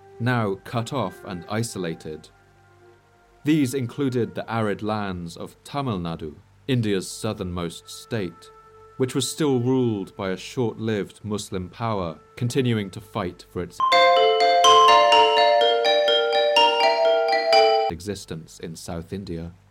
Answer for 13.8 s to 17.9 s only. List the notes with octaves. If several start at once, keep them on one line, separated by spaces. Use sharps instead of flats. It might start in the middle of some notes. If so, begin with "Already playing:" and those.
Already playing: C6
C5 F5
A4
C5 F5
A4 C6
D5 F5 A#5
A4 A#5
D5 F5
A#4
D5 G5
A#4
D5 G5
A#4 A#5
E5 G5
A#4
E5 G5
A4 G5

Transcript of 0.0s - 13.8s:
now cut off and isolated. These included the arid lands of Tamil Nadu, India's southernmost state, which was still ruled by a short lived Muslim power continuing to fight for its